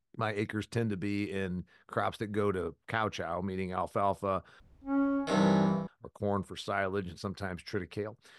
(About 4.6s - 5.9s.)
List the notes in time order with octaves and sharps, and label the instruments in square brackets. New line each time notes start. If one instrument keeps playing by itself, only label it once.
[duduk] C#4
[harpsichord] G2 C3 D#3 [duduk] E3